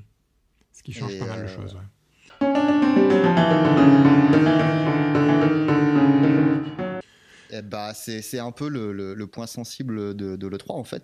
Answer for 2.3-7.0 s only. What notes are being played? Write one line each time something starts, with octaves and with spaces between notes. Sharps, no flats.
C#4
D4
D4
C4
G3
F#3
F3
E3
D#3
D3
C#3
D3
D#3
E3
D#3
D3
D3
E3
D#3
D3
C#3
D#3
D#3
F#3